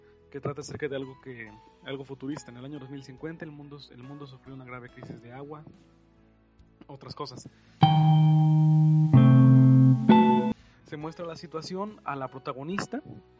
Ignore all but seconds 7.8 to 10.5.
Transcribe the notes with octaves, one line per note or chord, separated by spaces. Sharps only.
D#3 G5
C3 A3 C4
A3 F#4 B4 A5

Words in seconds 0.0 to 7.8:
que trata acerca de algo que algo futurista. En el año 2050 el mundo el mundo sufrió una grave crisis de agua, otras cosas.